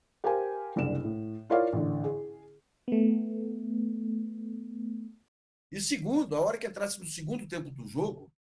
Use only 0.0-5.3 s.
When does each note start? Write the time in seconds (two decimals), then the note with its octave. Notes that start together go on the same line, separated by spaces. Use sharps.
0.24 G4 A#4 C5 F5 G5 G#5
0.76 F#1 C2 D4 E7
1.04 A2
1.50 E4 F4 A#4 C#5 D5 F5
1.73 A1 D3
2.04 G#4
2.88 A3 B3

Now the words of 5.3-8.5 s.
E segundo, a hora que entrasse no segundo tempo do jogo,